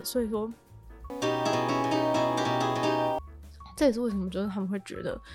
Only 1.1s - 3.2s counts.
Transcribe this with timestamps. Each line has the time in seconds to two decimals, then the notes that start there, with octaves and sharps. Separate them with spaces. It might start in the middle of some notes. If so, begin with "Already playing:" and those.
Already playing: B3 C#4
1.22 B2 D#4 G4
1.45 E4 G#4
1.53 B2
1.68 C#4 E4
1.84 B2
1.91 D#4 G4
2.14 B2 E4 G#4
2.37 G4 A#4
2.45 B2
2.60 E4 G#4
2.75 B2
2.83 D#4 G4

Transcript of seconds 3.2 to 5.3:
这也是为什么，就是他们会觉得，